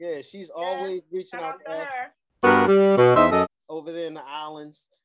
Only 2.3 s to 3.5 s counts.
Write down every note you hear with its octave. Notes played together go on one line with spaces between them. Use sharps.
G2 B3 F#4 A#4
G3
B2
E2 D#4 C5 E5
F#2 A4 D#5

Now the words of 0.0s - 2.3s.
Yeah, she's always reaching shout out out to us